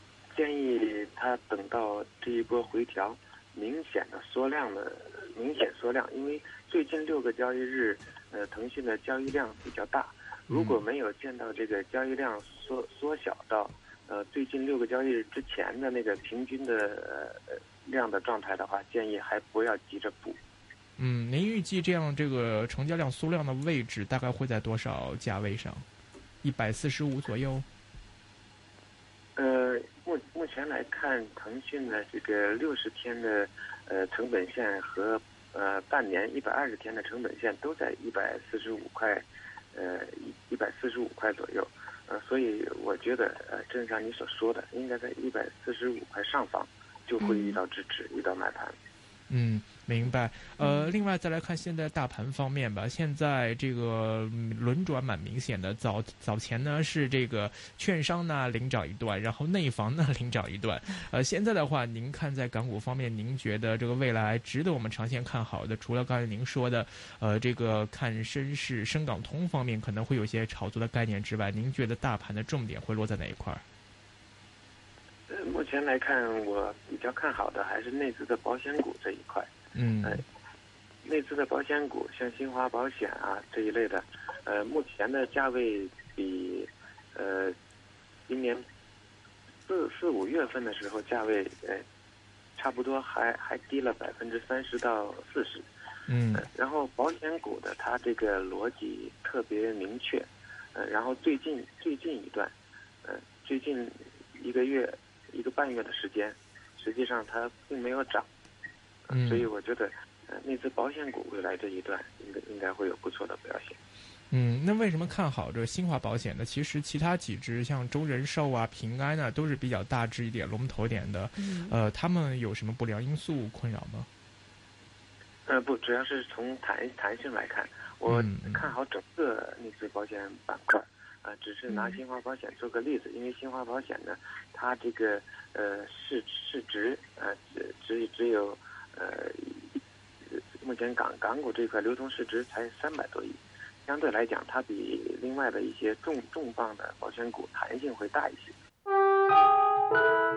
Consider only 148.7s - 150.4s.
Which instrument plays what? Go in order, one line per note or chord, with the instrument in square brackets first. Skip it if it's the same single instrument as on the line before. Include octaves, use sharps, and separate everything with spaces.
[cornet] G4
[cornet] G#4 [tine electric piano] G5 D#6
[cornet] E4 [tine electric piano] A4 F#6